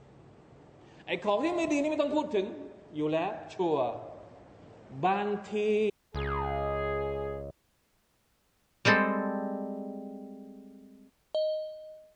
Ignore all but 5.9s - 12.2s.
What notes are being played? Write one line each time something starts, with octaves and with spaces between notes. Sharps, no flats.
C#2 G#4
G3 G#3 C4 A4
D#5